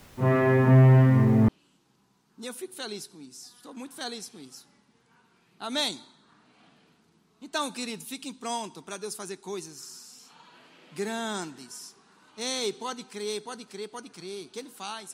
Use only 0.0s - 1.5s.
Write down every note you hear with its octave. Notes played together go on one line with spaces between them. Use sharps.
C3
C3
A2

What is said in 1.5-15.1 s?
E eu fico feliz com isso. Estou muito feliz com isso. Amém? Então, querido, fiquem prontos para Deus fazer coisas grandes. Ei, pode crer, pode crer, pode crer. Que Ele faz.